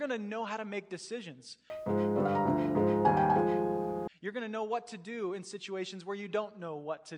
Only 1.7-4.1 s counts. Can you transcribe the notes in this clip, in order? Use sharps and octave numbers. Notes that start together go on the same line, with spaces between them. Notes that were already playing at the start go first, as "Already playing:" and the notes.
Already playing: D#5
G#2 F3 G#3
G2 D3 G3 D5
F5
A#5
D2 D3 F3
G#2 F3 G#3
D#2 D#3 G3 G#5
G5
G#5
F3 G#3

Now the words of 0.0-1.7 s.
going to know how to make decisions.